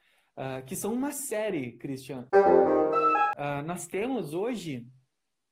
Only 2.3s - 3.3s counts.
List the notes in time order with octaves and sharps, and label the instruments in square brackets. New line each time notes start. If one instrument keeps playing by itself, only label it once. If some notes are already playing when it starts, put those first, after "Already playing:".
[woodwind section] G3
F2
D#3
E6
G#5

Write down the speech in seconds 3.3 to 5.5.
Uh, nós temos hoje